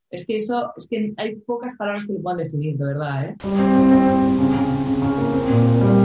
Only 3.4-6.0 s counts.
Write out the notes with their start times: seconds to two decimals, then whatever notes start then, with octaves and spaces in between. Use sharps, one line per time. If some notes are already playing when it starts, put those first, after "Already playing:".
3.44 G3
3.59 C4
3.75 C4
3.91 C4
4.07 C4
4.23 C4
4.38 C#3
4.54 C#3
4.70 C#3
4.86 C#3
5.02 C#3
5.18 A#3
5.33 C4
5.49 A#2
5.66 A#2
5.81 G3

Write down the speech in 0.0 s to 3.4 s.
Es que eso, es que hay pocas palabras que lo puedan definir, de verdad, ¿eh?